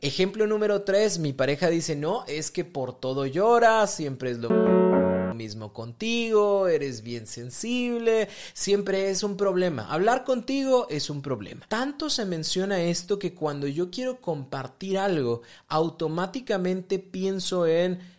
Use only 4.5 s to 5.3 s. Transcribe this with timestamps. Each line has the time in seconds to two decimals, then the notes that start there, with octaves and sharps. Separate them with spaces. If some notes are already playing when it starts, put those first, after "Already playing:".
Already playing: F#3 A3
4.66 F#3
4.92 F#2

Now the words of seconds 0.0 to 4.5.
Ejemplo número 3, mi pareja dice, no, es que por todo lloras, siempre es lo